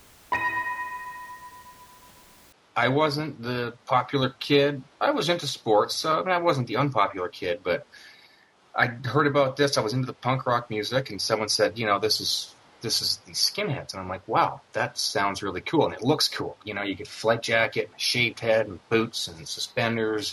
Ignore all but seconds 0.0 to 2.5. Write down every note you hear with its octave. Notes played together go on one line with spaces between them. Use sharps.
B5 A#6 D#7